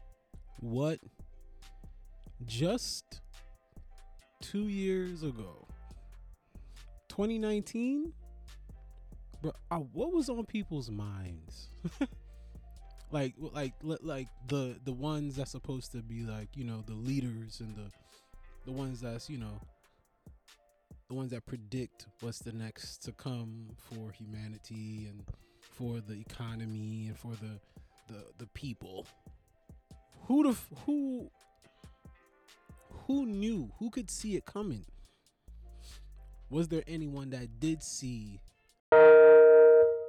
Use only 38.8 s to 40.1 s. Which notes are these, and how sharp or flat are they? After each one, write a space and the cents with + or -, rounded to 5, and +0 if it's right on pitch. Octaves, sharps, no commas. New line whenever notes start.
A#4 +0 D#5 +25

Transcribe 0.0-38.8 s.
What? Just two years ago. 2019 bro uh, what was on people's minds like like like the the ones that's supposed to be like you know the leaders and the the ones that's you know the ones that predict what's the next to come for humanity and for the economy and for the the the people. Who the who who knew? Who could see it coming? Was there anyone that did see